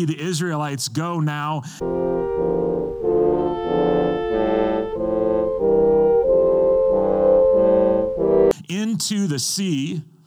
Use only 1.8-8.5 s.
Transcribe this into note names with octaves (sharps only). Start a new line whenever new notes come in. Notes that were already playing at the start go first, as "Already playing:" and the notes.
Already playing: F2 C3 F3 G4 A#4
E2 D3 F3
D2 D3 F3 F4 A4
F4 A4
E2 D3 F3
A2 G3
A2 F3 A4 C5
G2 E3 G3 G4 A#4
F2 E3 G3 A4 C5
G2 E3 G3
A2 G3
E2 E3 G3 G4 A#4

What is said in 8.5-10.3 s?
into the sea,